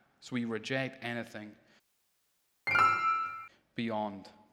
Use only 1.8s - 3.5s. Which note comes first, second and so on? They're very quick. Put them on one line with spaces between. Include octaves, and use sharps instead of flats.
C7 D7 F6 E6